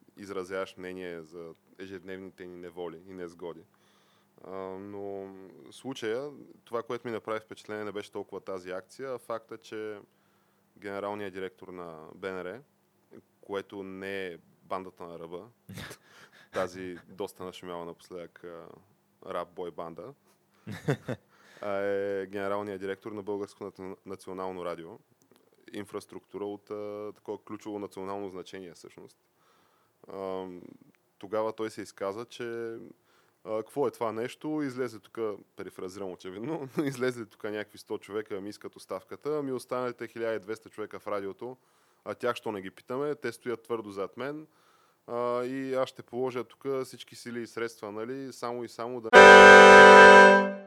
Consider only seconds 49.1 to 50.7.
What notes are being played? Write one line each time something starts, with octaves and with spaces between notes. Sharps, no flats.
G3 B3 A4 C5